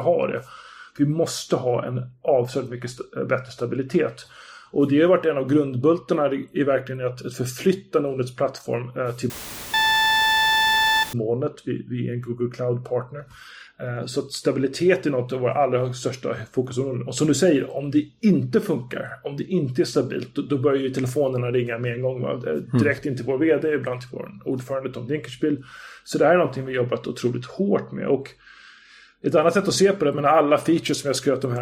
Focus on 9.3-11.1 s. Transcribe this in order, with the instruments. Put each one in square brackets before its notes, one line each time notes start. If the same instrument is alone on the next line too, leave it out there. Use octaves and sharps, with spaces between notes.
[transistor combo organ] A5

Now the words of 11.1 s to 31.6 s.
molnet. Vi, vi, är en Google Cloud-partner. Eh, så stabilitet är något av våra allra största fokusområden. Och som du säger, om det inte funkar, om det inte är stabilt, då, då börjar ju telefonerna ringa med en gång. Va? Mm. Direkt in till vår VD, ibland till vår ordförande Tom Dinkelspiel. Så det här är någonting vi jobbat otroligt hårt med. Och ett annat sätt att se på det, men alla features som jag skröt om här,